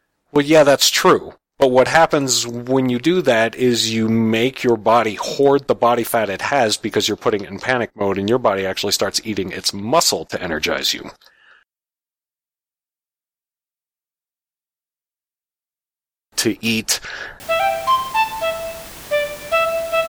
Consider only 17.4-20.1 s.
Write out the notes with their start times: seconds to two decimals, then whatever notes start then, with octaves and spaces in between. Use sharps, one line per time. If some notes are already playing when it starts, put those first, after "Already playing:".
17.48 E5
17.59 G5
17.87 C6
18.14 A5
18.41 E5
19.10 D5
19.51 E5
19.91 E5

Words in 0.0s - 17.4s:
Well, yeah, that's true. But what happens when you do that is you make your body hoard the body fat it has because you're putting it in panic mode and your body actually starts eating its muscle to energize you. To eat